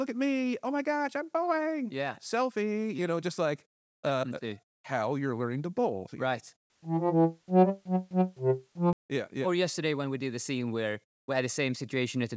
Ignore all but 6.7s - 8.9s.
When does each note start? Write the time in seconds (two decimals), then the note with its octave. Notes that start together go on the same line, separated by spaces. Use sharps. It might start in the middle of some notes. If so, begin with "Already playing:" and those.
6.85 E3
6.97 F3
7.08 E3
7.51 F#3
7.62 G3
7.88 F#3
8.13 F#3
8.39 C3
8.78 F3